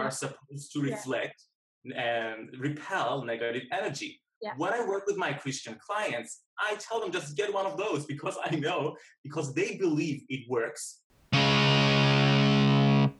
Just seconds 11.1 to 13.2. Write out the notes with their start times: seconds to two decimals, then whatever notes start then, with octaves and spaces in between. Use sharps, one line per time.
11.33 C#3 G#3